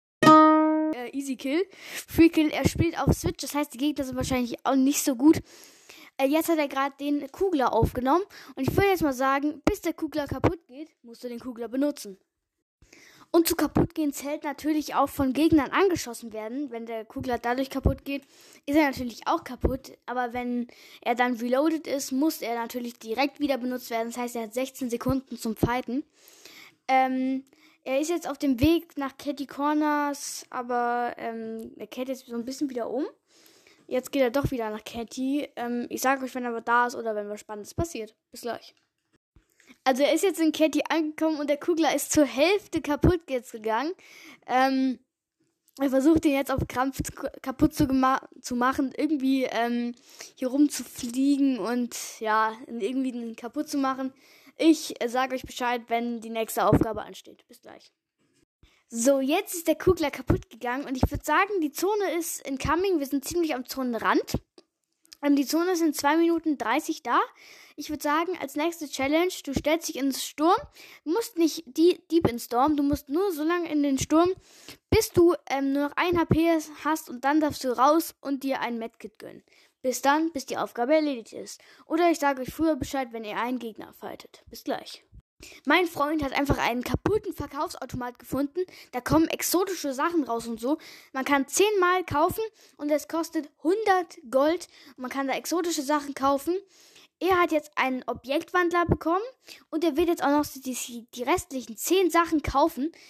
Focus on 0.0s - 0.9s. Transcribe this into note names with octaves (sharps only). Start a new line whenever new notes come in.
D#4 D#5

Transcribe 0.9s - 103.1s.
Äh, easy Kill. Free Kill. Er spielt auf Switch. Das heißt, die Gegner sind wahrscheinlich auch nicht so gut. Äh, jetzt hat er gerade den Kugler aufgenommen. Und ich würde jetzt mal sagen, bis der Kugler kaputt geht, musst du den Kugler benutzen. Und zu kaputtgehen zählt natürlich auch von Gegnern angeschossen werden. Wenn der Kugler dadurch kaputt geht, ist er natürlich auch kaputt. Aber wenn er dann reloaded ist, muss er natürlich direkt wieder benutzt werden. Das heißt, er hat 16 Sekunden zum Fighten. Ähm, er ist jetzt auf dem Weg nach Catty Corners, aber ähm, er kehrt jetzt so ein bisschen wieder um. Jetzt geht er doch wieder nach Catty. Ähm, ich sage euch, wenn er da ist oder wenn was Spannendes passiert. Bis gleich. Also er ist jetzt in Catty angekommen und der Kugler ist zur Hälfte kaputt jetzt gegangen. Ähm, er versucht ihn jetzt auf Krampf kaputt zu, zu machen, irgendwie ähm, hier rumzufliegen und ja, irgendwie ihn kaputt zu machen. Ich äh, sage euch Bescheid, wenn die nächste Aufgabe ansteht. Bis gleich. So, jetzt ist der Kugler kaputt gegangen und ich würde sagen, die Zone ist incoming. Wir sind ziemlich am Zonenrand. Ähm, die Zone in 2 Minuten 30 da. Ich würde sagen, als nächste Challenge, du stellst dich ins Sturm. Du musst nicht die, deep in Storm, du musst nur so lange in den Sturm, bis du ähm, nur noch ein HP hast und dann darfst du raus und dir ein Medkit gönnen. Bis dann, bis die Aufgabe erledigt ist. Oder ich sage euch früher Bescheid, wenn ihr einen Gegner fightet. Bis gleich. Mein Freund hat einfach einen kaputten Verkaufsautomat gefunden. Da kommen exotische Sachen raus und so. Man kann zehnmal kaufen und es kostet 100 Gold. Man kann da exotische Sachen kaufen. Er hat jetzt einen Objektwandler bekommen und er wird jetzt auch noch die, die restlichen 10 Sachen kaufen.